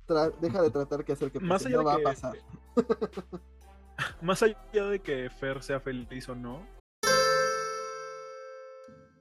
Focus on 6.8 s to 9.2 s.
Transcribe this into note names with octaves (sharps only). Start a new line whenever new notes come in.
A4 C5